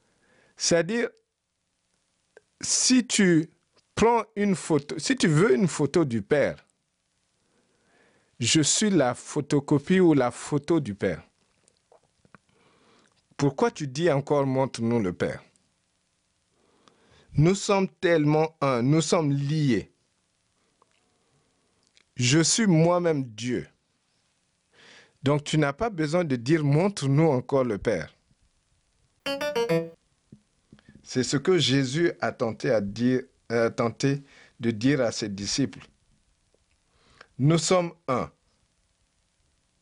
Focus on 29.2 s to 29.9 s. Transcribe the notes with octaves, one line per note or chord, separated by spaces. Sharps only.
C#4
D4
A#3
E3